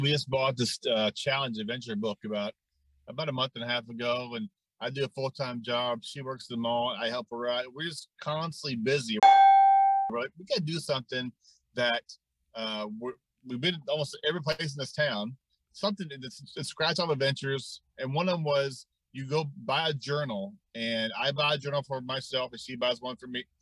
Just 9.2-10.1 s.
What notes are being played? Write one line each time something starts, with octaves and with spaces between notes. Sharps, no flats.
G5